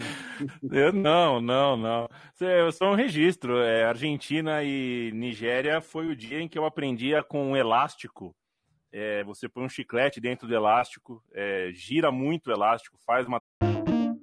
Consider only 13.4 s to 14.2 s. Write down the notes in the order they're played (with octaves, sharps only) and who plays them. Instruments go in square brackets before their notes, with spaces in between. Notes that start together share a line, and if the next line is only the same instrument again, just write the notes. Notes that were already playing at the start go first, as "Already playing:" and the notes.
[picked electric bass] G#2 [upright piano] F4
[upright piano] E4
[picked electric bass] F3 [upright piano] D#4
[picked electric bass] A#3
[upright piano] D4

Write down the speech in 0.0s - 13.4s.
eu, não, não, não. Eu sou um registro. É, Argentina e Nigéria foi o dia em que eu aprendia com um elástico é, você põe um chiclete dentro do elástico, é, gira muito o elástico, faz uma